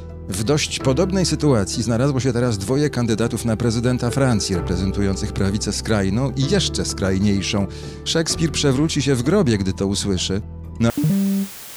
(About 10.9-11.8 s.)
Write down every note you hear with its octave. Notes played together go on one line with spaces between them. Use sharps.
D4
D#3
G3